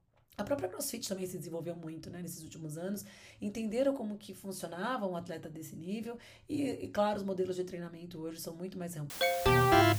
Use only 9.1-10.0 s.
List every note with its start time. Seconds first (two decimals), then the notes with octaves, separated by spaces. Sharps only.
9.21 C5 F5 C#7
9.46 D#2 B2 G4 A5 D6
9.72 G#2 C#3 E4 F4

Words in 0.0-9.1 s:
A própria CrossFit também se desenvolveu muito né, nesses últimos anos, entenderam como que funcionava um atleta desse nível e, e claro, os modelos de treinamento hoje são muito mais,